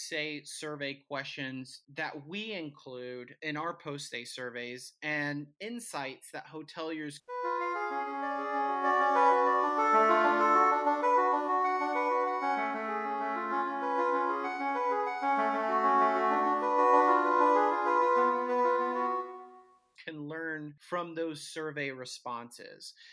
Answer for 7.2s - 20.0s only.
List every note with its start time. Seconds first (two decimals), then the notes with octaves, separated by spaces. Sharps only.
7.28 B4
7.44 F4
7.60 F5
7.75 G#4
7.90 C#4
8.07 C#4
8.22 D5
8.38 G#4
8.53 C#4
8.68 F#4
8.84 D5
8.99 C#4
9.15 B4
9.31 F#4
9.46 D5
9.62 D4
9.78 A4
9.93 A3
10.09 F4
10.24 D4
10.39 A4
10.55 F#4
10.71 D4
10.86 D4
11.02 B4
11.17 F#4
11.32 D4
11.48 F#4
11.64 F#5
11.80 D4
11.95 B4
12.10 F#4
12.26 F#5
12.42 C#4
12.57 A3
12.73 A3
12.88 G#4
13.04 C#4
13.19 A3
13.35 F4
13.51 C#4
13.66 C#4
13.82 B4
13.98 F4
14.13 C#4
14.29 G#4
14.44 F#5
14.59 C#4
14.75 B4
14.91 G#4
15.06 F#5
15.22 C#4
15.37 A3
15.53 A3
15.69 F#4
15.83 C#4
16.00 A3
16.15 F#4
16.31 D4
16.46 D4
16.62 B4
16.78 F#4
16.92 D4
17.08 F4
17.24 B4
17.40 D4
17.55 G#4
17.70 F4
17.86 B4
18.01 F4
18.16 B3
18.33 B3
18.49 B4
18.64 F4
18.79 B3
18.95 F#4